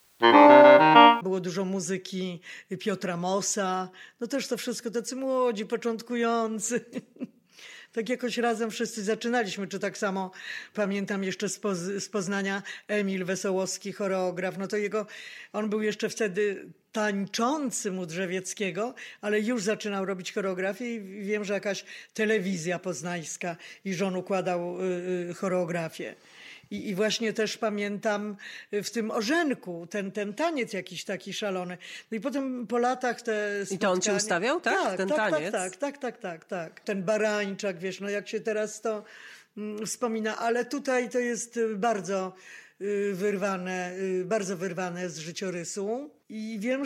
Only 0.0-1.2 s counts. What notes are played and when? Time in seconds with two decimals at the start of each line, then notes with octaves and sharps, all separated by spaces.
0.22 A#2
0.32 G#2 D4
0.48 C3
0.63 C3
0.79 D#3
0.94 A#3 D4